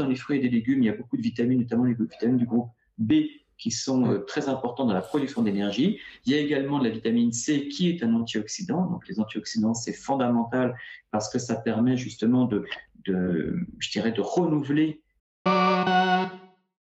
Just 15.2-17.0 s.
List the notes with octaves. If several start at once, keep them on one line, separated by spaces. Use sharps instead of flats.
F#3 D5
F#3 F#5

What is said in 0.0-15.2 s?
dans les fruits et des légumes, il y a beaucoup de vitamines, notamment les vitamines du groupe B, qui sont euh, très importants dans la production d'énergie. Il y a également de la vitamine C, qui est un antioxydant. Donc, les antioxydants, c'est fondamental parce que ça permet justement de je dirais, de renouveler